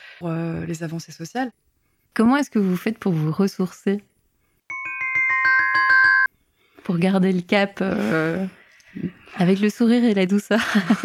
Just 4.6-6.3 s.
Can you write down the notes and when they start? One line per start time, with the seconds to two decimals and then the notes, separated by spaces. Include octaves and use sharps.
4.70 C6 C#7
4.85 G6 D#7
5.01 C6 C7
5.15 G6 C7
5.29 C6 A#6
5.44 C6 G6
5.59 G6 G#6
5.74 C6 G#6
5.90 G6
6.04 C6 G#6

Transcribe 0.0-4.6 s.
pour les avancées sociales. Comment est-ce que vous faites pour vous ressourcer?